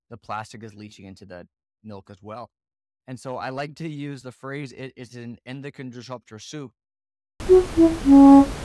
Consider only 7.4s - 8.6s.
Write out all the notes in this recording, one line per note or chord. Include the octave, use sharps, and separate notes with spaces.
F#4
E4
C#4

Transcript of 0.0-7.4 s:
The plastic is leaching into the milk as well. And so I like to use the phrase it is an endocrine disruptor soup